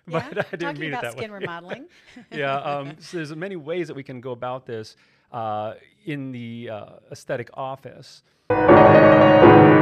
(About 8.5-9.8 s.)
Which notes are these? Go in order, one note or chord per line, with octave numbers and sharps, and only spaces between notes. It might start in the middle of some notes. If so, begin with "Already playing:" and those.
Already playing: G#1 G#2 B4
G#1 G#2 D#3 C#5
D#5
C#5
D#5
C#5
D#5
C#5
G#1 G#2 D#3 B4